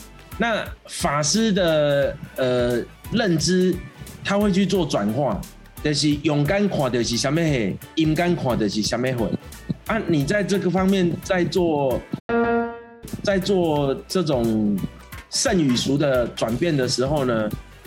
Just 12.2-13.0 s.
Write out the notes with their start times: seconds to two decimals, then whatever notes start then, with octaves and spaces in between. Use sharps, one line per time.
12.29 A#3
12.44 A#3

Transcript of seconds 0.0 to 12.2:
那法师的呃认知，他会去做转化，就是勇敢看的是什么黑，阴敢看的是什么魂。啊，你在这个方面在做